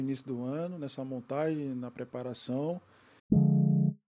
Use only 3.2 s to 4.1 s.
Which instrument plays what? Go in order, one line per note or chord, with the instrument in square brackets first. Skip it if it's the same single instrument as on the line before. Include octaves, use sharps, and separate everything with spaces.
[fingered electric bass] D3 F3 G#3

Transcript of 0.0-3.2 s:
início do ano, nessa montagem, na preparação.